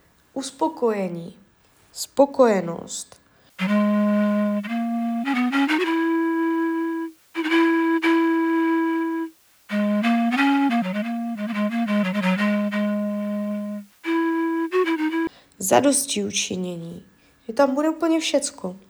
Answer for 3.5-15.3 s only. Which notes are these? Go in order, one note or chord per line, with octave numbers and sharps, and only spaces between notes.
F#3
G#3
G#3
A#3
C#4
B3
C#4
D#4
F#4
E4
E4
D#4
E4
E4
G#3
A#3
B3
C#4
A#3
F#3
G#3
A#3
G#3
A#3
G#3
A#3
G#3
F#3
G#3
F#3
G#3
G#3
E4
F#4
E4
D#4
E4